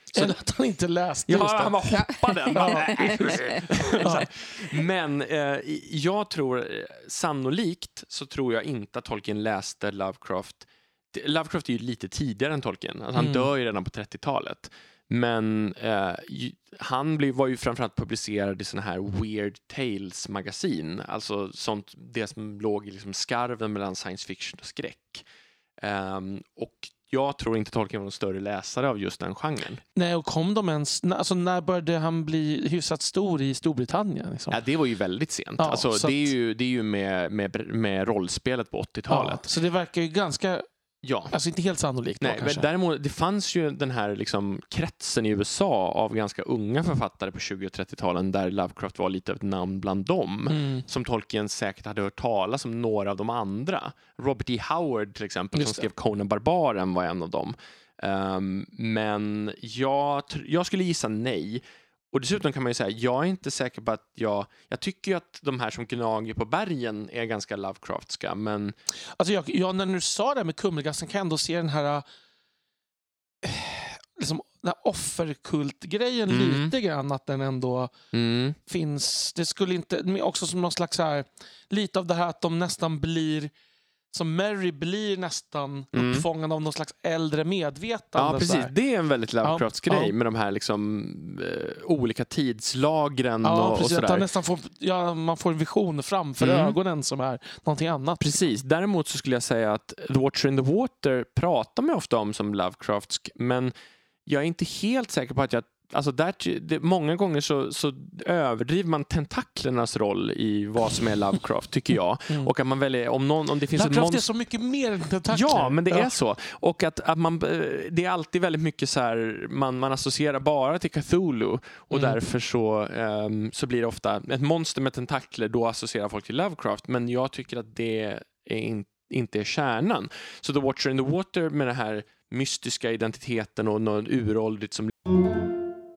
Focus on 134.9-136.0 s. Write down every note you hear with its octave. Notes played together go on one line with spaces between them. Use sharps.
F#3
F4
A3
F4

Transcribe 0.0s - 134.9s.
Så Eller att han inte läste just Ja, det. han bara hoppade den. Men eh, jag tror, eh, sannolikt så tror jag inte att Tolkien läste Lovecraft. Lovecraft är ju lite tidigare än Tolkien. Alltså, han Mm. dör ju redan på 30-talet. Men eh, han blev, var ju framförallt publicerad i såna här Weird Tales-magasin. Alltså sånt, det som låg i liksom skarven mellan science fiction och skräck. Ehm, och jag tror inte Tolkien var någon större läsare av just den genren. Nej, och kom de ens... Alltså, när började han bli hyfsat stor i Storbritannien? Liksom? Ja, det var ju väldigt sent. Ja, alltså, så det, är att- ju, det är ju med, med, med rollspelet på 80-talet. så det verkar ju ganska... Ja. Alltså inte helt sannolikt då, Nej, men kanske. däremot, det fanns ju den här liksom, kretsen i USA av ganska unga författare på 20 och 30-talen där Lovecraft var lite av ett namn bland dem. Mm. Som Tolkien säkert hade hört talas om några av de andra. Robert E. Howard till exempel Just som det. skrev Conan Barbaren var en av dem. Ehm, men jag, jag skulle gissa nej. Och dessutom kan man ju säga, jag är inte säker på att jag... Jag tycker ju att de här som gnager på bergen är ganska Lovecraftska, men Alltså jag, jag, när du sa det här med Kummelgassen kan jag ändå se den här... eh, Liksom, den här offerkultgrejen Mm. lite grann. Att den ändå mm, finns. Det skulle inte... Också som någon slags här... Lite av det här att de nästan blir... Som Mary blir nästan Mm. uppfångad av någon slags äldre medvetande. Ja, så precis. Det är en väldigt Lovecrafts Ja, med de här liksom, eh, olika tidslagren Ja, och, och precis. Att sådär. nästan får, ja, man får en vision framför Mm. ögonen som är någonting annat. Precis. Däremot så skulle jag säga att The Watcher in the Water pratar man ofta om som Lovecraftsk, men jag är inte helt säker på att jag Alltså där, det, många gånger så, så överdriver man tentaklernas roll i vad som är Lovecraft, tycker jag. Mm. Och att man väljer, om, någon, om det finns Lovecraft är så mycket mer än tentakler. Ja, men det är så. Och att, att man, det är alltid väldigt mycket så här, man, man associerar bara till Cthulhu och Mm. därför så, ehm, så blir det ofta ett monster med tentakler, då associerar folk till Lovecraft. Men jag tycker att det är in, inte är kärnan. Så The Watcher in the Water med den här mystiska identiteten och något uråldrigt som